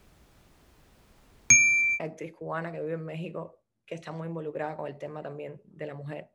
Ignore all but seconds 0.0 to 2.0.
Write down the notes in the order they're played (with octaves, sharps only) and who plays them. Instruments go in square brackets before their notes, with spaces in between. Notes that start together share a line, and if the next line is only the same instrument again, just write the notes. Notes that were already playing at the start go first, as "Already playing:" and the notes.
[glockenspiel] D7